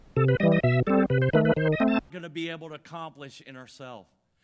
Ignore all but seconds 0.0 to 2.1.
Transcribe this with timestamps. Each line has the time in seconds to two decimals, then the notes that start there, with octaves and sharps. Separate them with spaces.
0.16 C3 A4
0.28 B4
0.40 E3 G3 D#5
0.52 D#5
0.63 B2 E5
0.87 G3 C4 A4
1.10 C3 B4
1.22 C5
1.33 D#3 A3 B4
1.45 B4
1.56 D#3 C5
1.72 D#5
1.80 A3 C4
1.88 A5